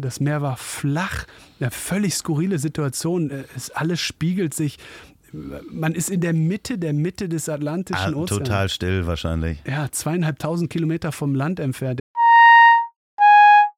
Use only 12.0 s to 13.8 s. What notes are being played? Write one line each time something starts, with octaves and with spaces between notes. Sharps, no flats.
A#5
G#5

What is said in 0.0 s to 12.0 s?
das Meer war flach, eine völlig skurrile Situation, äh, es alles spiegelt sich man ist in der Mitte der Mitte des Atlantischen ah, Ozeans. Total still wahrscheinlich. Ja, zweieinhalbtausend Kilometer vom Land entfernt.